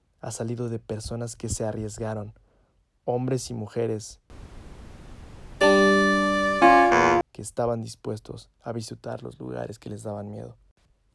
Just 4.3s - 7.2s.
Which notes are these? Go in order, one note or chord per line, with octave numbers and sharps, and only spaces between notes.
G3 D4 D5
C#4 F4
E2 A#2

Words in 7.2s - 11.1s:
que estaban dispuestos a visitar los lugares que les daban miedo.